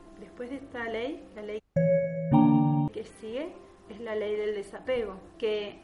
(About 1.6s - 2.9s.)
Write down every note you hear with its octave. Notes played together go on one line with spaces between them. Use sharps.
E3 C#5
D3 A#3 D4 G5 A#5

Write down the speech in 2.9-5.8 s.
que sigue, es la ley del desapego, que